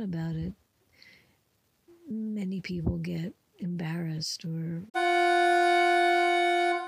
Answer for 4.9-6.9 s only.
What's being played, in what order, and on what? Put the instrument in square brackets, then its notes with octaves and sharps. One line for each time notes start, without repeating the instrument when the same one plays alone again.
[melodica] F4 F#5